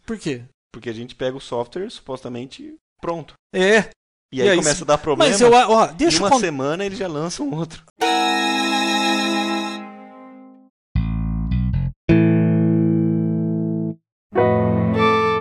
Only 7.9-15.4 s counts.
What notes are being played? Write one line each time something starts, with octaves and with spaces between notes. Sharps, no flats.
G#3 C4 E4 A#4 F#5 G#5 E6 A#6
A1
B1
F1
A2 E3
F2 A2 F#4 B4 D#5
A4 D6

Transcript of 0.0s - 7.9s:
Por quê? Porque a gente pega o software supostamente pronto. É, E aí, aí, começa a dar problema. mas eu, ó, deixa em uma con- semana eles já lançam outro.